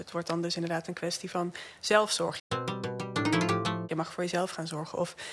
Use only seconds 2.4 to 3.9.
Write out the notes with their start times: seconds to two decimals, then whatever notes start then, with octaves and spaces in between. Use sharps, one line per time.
2.51 B2 C4
2.68 G3
2.84 B2
3.00 G3
3.16 A2 D4
3.25 D#4
3.32 F3 A3 E4
3.41 F4
3.49 A2 G4
3.65 F3 A3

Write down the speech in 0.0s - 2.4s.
Het wordt dan dus inderdaad een kwestie van zelfzorg.